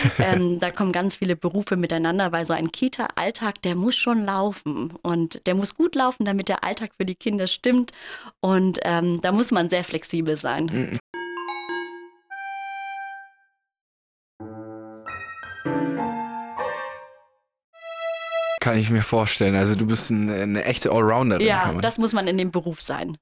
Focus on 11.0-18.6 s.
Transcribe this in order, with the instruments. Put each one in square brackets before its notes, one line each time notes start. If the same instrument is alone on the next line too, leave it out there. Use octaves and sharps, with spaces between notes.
[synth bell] F4
C6
G#5
F4
[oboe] G5
[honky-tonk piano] A2
E6 A#6 D#7
G6
C#3 E3 C#4 D4
A#3 G#5 A5
C5 D5 G#5 A#5 C#6
[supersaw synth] E5
E5